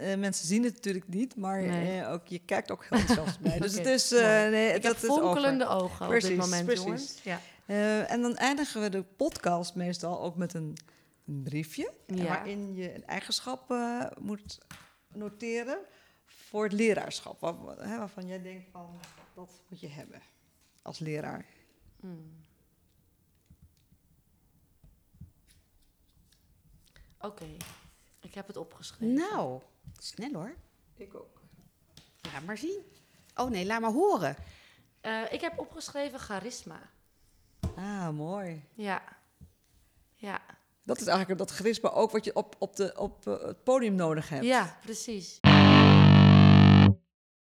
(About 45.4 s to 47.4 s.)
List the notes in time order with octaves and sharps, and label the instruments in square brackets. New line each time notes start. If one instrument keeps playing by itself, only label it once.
[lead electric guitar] G2 D3